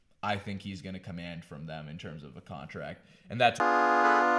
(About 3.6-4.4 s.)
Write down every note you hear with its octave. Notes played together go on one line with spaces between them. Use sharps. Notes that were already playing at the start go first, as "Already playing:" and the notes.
Already playing: B3 D4 F4 G#4
A4 B4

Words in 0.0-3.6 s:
I think he's going to command from them in terms of a contract, and that's